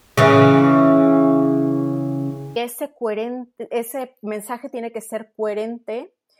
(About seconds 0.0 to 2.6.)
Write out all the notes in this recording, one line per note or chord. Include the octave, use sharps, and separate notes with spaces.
C#3 E3